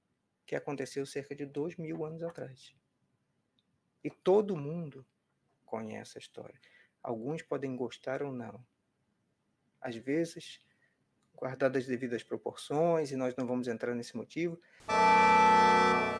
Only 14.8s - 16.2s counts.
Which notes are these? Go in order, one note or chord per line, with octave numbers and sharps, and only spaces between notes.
F#2 B2 A3 E5 A5 D6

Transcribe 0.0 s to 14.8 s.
que aconteceu cerca de dois mil anos atrás. E todo mundo conhece a história. Alguns podem gostar ou não, às vezes, guardadas as devidas proporções, e nós não vamos entrar nesse motivo,